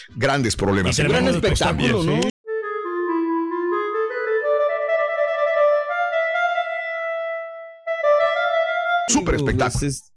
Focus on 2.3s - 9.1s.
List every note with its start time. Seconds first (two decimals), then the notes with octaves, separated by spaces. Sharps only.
2.47 A4
2.63 G#4
2.85 F4
3.06 E4
3.29 E4
3.50 F4
3.72 G#4
3.94 A4
4.10 B4
4.27 A4
4.43 D5
4.59 D5
4.69 E5
4.79 D5
4.88 E5
4.98 D5
5.08 E5
5.17 D5
5.27 E5
5.38 D5
5.46 E5
5.56 D5
5.90 F5
6.12 E5
6.34 F5
6.48 F5
6.55 E5
7.87 E5
8.03 D5
8.20 E5
8.36 F5
8.53 E5
8.68 F5
8.85 F5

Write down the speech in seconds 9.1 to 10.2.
Súper espectáculo.